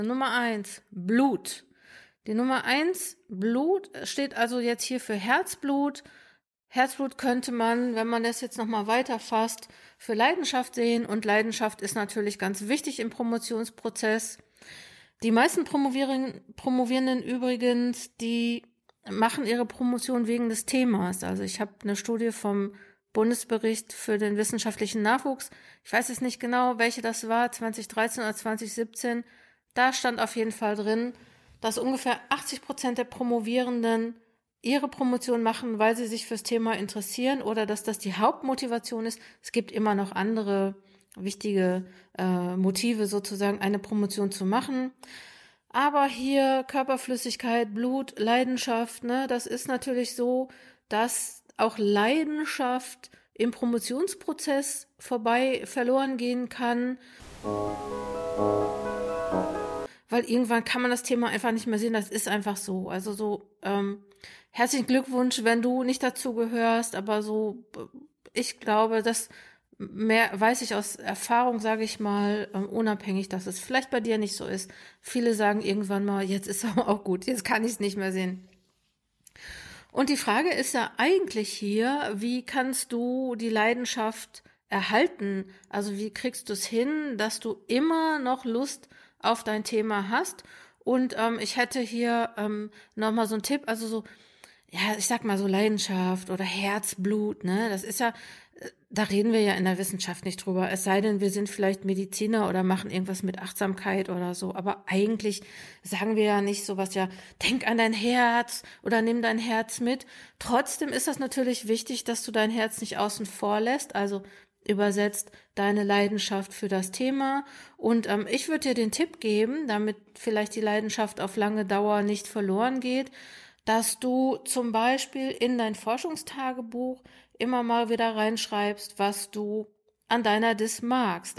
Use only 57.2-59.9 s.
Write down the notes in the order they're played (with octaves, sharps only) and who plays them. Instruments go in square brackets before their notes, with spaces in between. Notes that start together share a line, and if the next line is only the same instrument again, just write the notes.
[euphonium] G#2 [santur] C#4
[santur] G#4
B4
E5
[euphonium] G#2 [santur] C#4
[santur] G#4
B4
E5
[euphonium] F#2 [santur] D#4
[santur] G#4